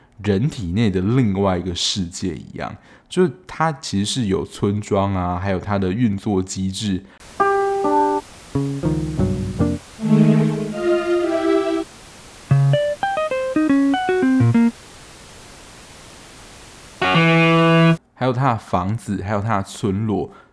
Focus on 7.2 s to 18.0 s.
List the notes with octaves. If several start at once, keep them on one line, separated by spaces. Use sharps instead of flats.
G4
D4
C#3
C#2 D#3 F3
F#1 B1 G2 F#3
F2 C3 A#3 D4
D#3 G#3 A3
F4 D#5 F6
E4 G4 E5
C#3
D5
G5
D#5
C5
D#4
C#4
F#5
F#4
C4
A#2
A#3
C#4 F#4
E3